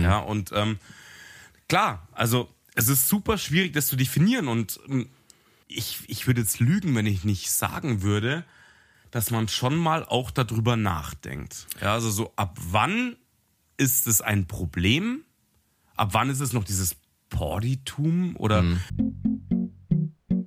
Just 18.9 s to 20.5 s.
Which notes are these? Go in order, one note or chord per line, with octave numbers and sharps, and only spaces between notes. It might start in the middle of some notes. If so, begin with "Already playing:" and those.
Already playing: F#1
A3 C4
A3 C4
F#3 A#3
D#3 F#3
F#3 A#3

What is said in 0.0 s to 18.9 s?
Ja, und ähm, klar, also es ist super schwierig, das zu definieren und ähm, ich, ich würde jetzt lügen, wenn ich nicht sagen würde, dass man schon mal auch darüber nachdenkt. Ja, also so ab wann ist es ein Problem? Ab wann ist es noch dieses Porditum oder mhm.